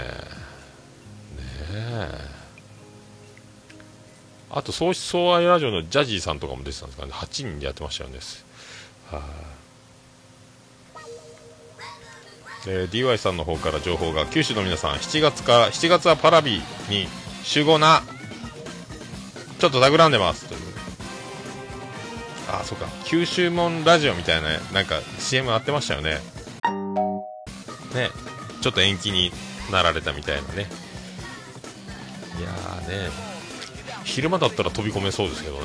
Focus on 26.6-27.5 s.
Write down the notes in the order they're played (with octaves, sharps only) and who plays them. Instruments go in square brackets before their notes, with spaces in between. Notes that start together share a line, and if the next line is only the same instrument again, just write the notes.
[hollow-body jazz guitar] G2 A#5
[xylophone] D#5 F#5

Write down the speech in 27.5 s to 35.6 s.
ね。ちょっと延期になられたみたいなね。いやーね。昼間だったら飛び込めそうですけどね。